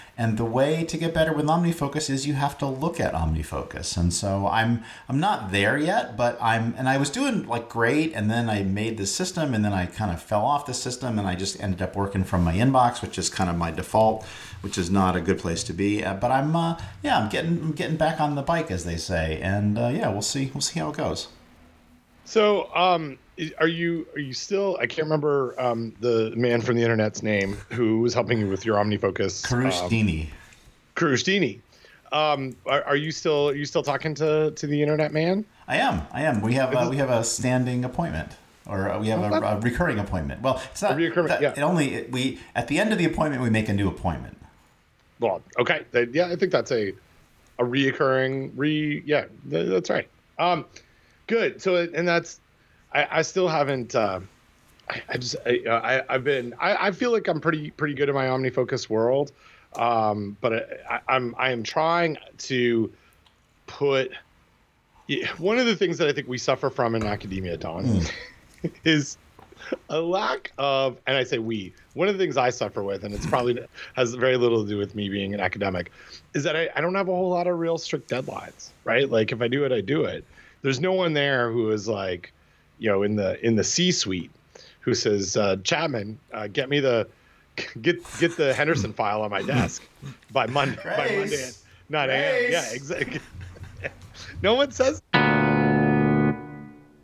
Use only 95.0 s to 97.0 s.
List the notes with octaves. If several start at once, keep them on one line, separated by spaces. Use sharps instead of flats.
D2 A#2 B3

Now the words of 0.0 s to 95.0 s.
and the way to get better with OmniFocus is you have to look at OmniFocus. And so I'm I'm not there yet, but I'm and I was doing like great, and then I made the system, and then I kind of fell off the system, and I just ended up working from my inbox, which is kind of my default, which is not a good place to be. Uh, but I'm uh, yeah, I'm getting I'm getting back on the bike, as they say, and uh, yeah, we'll see we'll see how it goes. So, um, are you are you still? I can't remember um, the man from the internet's name who was helping you with your OmniFocus. Karush um. Um, are, are you still are you still talking to to the internet man? I am. I am. We have uh, we have a standing appointment, or uh, we have a, a recurring appointment. Well, it's not that- yeah. It only it, we at the end of the appointment we make a new appointment. Well, okay, yeah, I think that's a a reoccurring re. Yeah, that's right. Um, good. So, and that's I, I still haven't. Uh, I, I just I, I I've been I, I feel like I'm pretty pretty good in my OmniFocus world, um, but I, I'm I am trying to put one of the things that I think we suffer from in academia, Don, is a lack of, and I say we, one of the things I suffer with, and it's probably has very little to do with me being an academic, is that I, I don't have a whole lot of real strict deadlines, right? Like if I do it, I do it. There's no one there who is like, you know, in the in the C suite who says, uh, Chapman, uh, get me the get get the Henderson file on my desk by Monday by Monday at, not am. Yeah, exactly. no one says